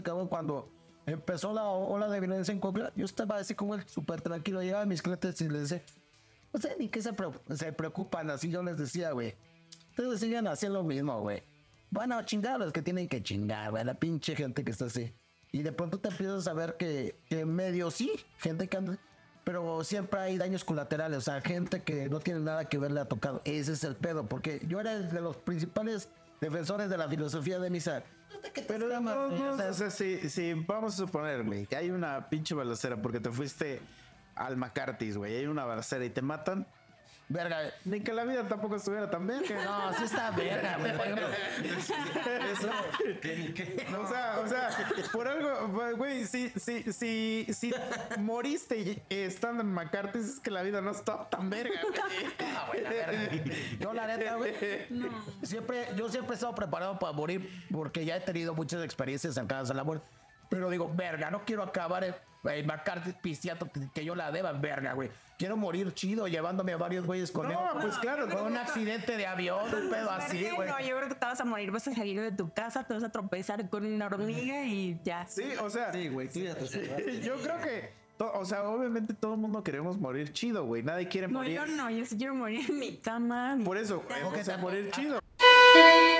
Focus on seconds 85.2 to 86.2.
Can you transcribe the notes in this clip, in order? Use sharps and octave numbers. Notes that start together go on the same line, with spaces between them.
B4
E4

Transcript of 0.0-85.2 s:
cabrón cuando empezó la ola de violencia en Cobra. Yo estaba así como el súper tranquilo. Llegaba a mis clientes y les decía, no sé ni qué se, pre- se preocupan. Así yo les decía, güey. Ustedes siguen haciendo lo mismo, güey. Bueno, chingar a los que tienen que chingar, güey. La pinche gente que está así. Y de pronto te empiezas a ver que, que medio sí, gente que anda. Pero siempre hay daños colaterales, o sea, gente que no tiene nada que ver le ha tocado. Ese es el pedo, porque yo era de los principales defensores de la filosofía de misa. Pero de todos güey, o modos, sea, o sea, si, si vamos a suponer, güey, que hay una pinche balacera porque te fuiste al McCarthy's, güey, hay una balacera y te matan, verga. güey. ni que la vida tampoco estuviera tan que- No, sí está verga, güey. por ejemplo. O sea, o sea, por algo, güey, si, si, si, si moriste estando en McCarthy's, es que la vida no está tan verga, güey. Yo la neta, güey. Siempre, yo siempre he estado preparado para morir porque ya he tenido muchas experiencias cercanas a la muerte. Pero digo, verga, no quiero acabar en, en McCarthy pisteando que, que yo la deba, verga, güey. Quiero morir chido llevándome a varios güeyes con No, él. pues claro, Con un accidente de avión, un pedo así, güey. No, yo creo que te vas a morir, vas a salir de tu casa, te vas a tropezar con una hormiga y ya. Sí, o sea, Sí, güey, tú ya te salvaste. yo creo que, o sea, obviamente todo el mundo queremos morir chido, güey. Nadie quiere No, morir. yo no, yo sí quiero morir en mi cama. Por eso, o sea, morir chido.